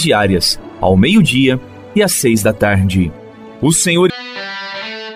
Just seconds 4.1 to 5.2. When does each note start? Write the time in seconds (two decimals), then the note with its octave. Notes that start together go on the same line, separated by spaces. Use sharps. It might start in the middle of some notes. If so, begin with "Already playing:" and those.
Already playing: B3
4.36 G3
4.75 G3
4.83 A3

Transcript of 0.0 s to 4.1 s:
diárias, ao meio-dia e às seis da tarde. O Senhor